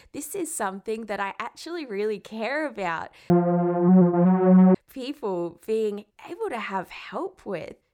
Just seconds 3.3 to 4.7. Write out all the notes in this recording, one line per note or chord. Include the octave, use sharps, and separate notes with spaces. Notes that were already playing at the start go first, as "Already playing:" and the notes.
Already playing: F3
F#3
F3
F3
F#3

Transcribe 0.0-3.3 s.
this is something that I actually really care about